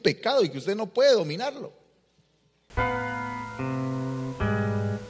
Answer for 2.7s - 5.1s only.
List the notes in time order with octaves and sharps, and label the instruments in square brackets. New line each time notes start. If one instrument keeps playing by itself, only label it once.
[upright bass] A2 [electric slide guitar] B3 [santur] B4 F5 A#5
[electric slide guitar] C3
[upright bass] G#2 B2 [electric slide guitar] G3 G#3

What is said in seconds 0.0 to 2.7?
pecado y que usted no puede dominarlo.